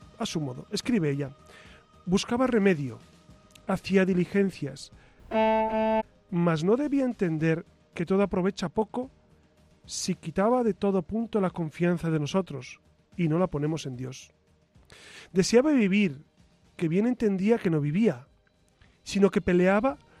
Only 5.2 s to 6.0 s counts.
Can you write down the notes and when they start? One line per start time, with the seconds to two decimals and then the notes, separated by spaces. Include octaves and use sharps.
5.33 A3
5.72 A3